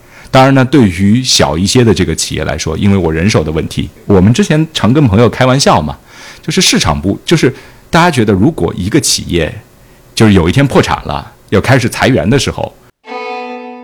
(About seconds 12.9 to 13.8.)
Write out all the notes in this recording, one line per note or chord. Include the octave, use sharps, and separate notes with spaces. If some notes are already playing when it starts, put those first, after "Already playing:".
B3 A4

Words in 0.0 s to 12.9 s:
当然呢，对于小一些的这个企业来说，因为我人手的问题，我们之前常跟朋友开玩笑嘛，就是市场部，就是大家觉得如果一个企业就是有一天破产了，要开始裁员的时候。